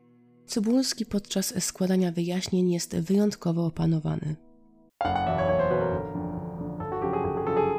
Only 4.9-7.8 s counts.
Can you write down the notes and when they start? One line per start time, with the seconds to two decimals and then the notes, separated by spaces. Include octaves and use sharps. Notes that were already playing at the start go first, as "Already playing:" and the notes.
5.01 F5
5.05 F#1 F#5
5.15 F#5
5.27 E2 B2 E5
5.38 C#5
5.48 F#1 C#5
5.59 C5
5.71 E2 B2 B4
5.81 A#4
5.92 G1
6.15 F2 D3
6.37 G1
6.58 F2 D3
6.80 G1 A4
6.92 F#4
7.02 F#2 C#3 F3 G4
7.13 G#4
7.24 G1 G#4
7.37 G#4
7.46 F#2 C#3 F3 A4
7.57 G#4